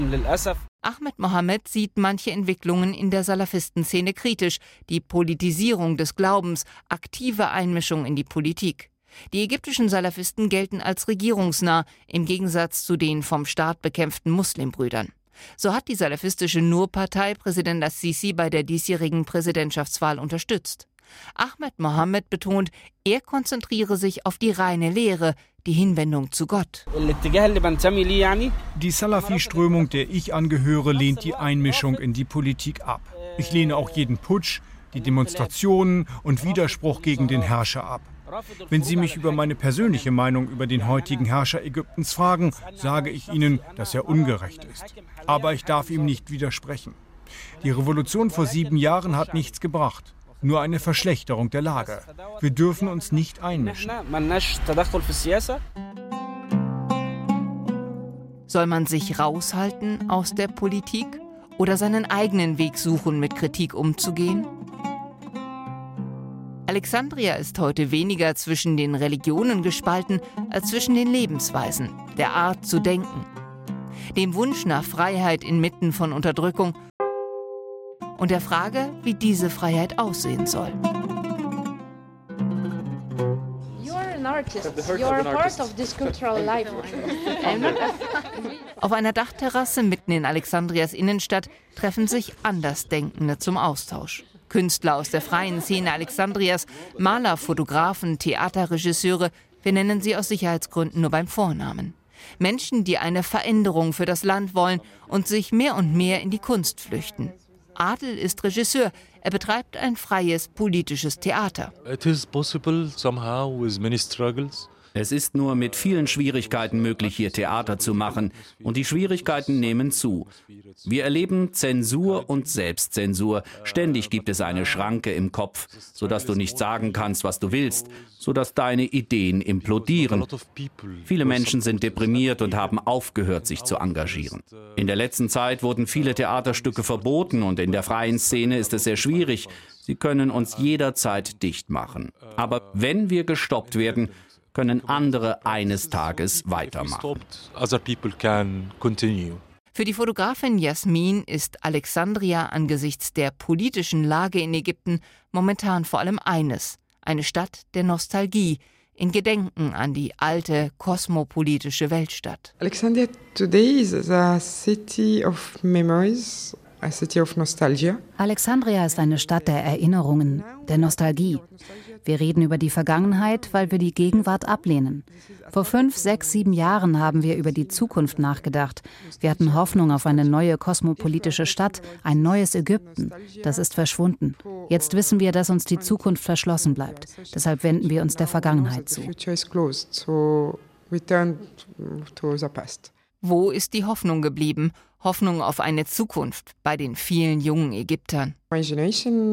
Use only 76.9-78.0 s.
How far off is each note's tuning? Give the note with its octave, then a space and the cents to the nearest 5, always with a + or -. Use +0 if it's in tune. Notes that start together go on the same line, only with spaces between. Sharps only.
G4 +40 C5 -15